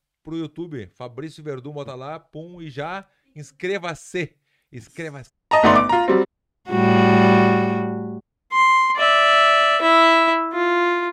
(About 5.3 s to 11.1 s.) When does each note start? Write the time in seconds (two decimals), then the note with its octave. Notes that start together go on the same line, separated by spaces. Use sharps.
5.51 D#5 A5 A#5
5.63 G1 A3 B3 D#4 D5 C6
5.76 D6
5.89 F4 A#5
6.08 F#3 G3 C4
6.70 A2 G3 F#4
8.53 C6
8.97 D5 E5
9.82 E4 E5
10.53 F4